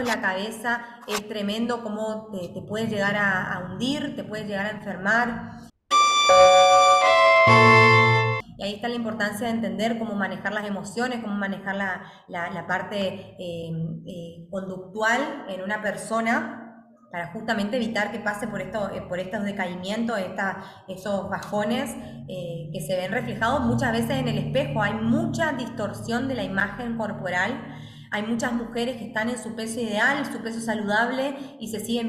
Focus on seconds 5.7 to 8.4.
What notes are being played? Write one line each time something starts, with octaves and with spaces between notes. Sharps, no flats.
D6
C#5 F#5
E5 C6
A#2 A4 C5 C#6